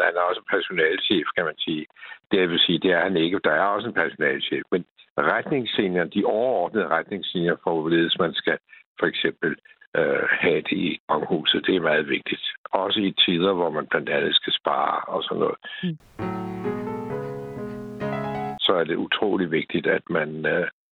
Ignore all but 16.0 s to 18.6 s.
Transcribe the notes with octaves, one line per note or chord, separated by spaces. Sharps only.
A2 F#3
B2 G#3 G#4
A4
C#3 G#3 B4
B2 G#3
C#3 G#3 D#5
E5
G#5
F#5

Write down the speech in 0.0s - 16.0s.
Han er også personalchef, kan man sige. Det vil sige, det er han ikke. Der er også en personalchef. Men retningslinjer, de overordnede retningslinjer for, hvorledes man skal for eksempel øh, have det i konghuset, det er meget vigtigt. Også i tider, hvor man blandt andet skal spare og sådan noget, mm.